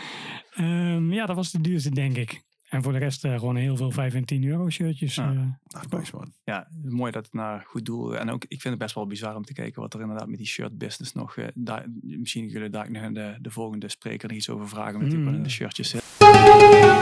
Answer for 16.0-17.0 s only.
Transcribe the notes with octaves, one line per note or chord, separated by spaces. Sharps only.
G#4
G4
G#4
G#4
G4
F#4